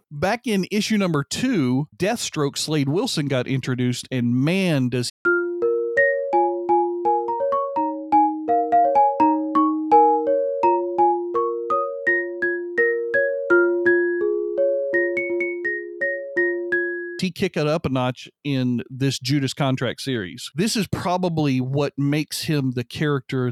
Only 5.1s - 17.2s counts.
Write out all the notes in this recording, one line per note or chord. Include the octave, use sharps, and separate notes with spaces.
F4 F6
A#4
C#5 A#6
F4 G#5
F4 G#5
A#4 G#5
A#5
C#5
C#6
D#4 A#5
D#4 G#5
A#4 F5
F5
C#5
G#5
D#4 A#5
D#4 C#6
A#4 G#5
C#5
F4 A#5
F4 G#5
A#4 C#6
C#5 D#6
F4 A#6
F4 G#6
A#4 A#6
C#5 G#6
F4 F6
F4 G#6
G#4
C#5
F4 A#6
C#7
F4
C#7
G#4 A#6
C#5 A#6
F4 A#6
F4 G#6